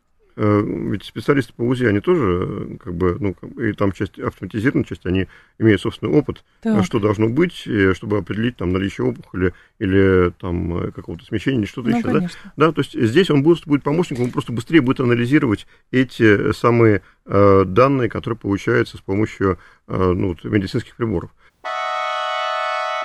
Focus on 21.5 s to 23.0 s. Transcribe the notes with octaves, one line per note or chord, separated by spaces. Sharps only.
D#5 E5 F#5 A5 B5 C#6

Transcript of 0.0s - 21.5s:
Э, ведь специалисты по УЗИ, они тоже, как бы, ну, и там часть, автоматизированная часть, они имеют собственный опыт, так. что должно быть, чтобы определить там наличие опухоли или там какого-то смещения или что-то ну, еще, конечно. да? Да, то есть здесь он будет, будет помощником, он просто быстрее будет анализировать эти самые э, данные, которые получаются с помощью э, ну, медицинских приборов.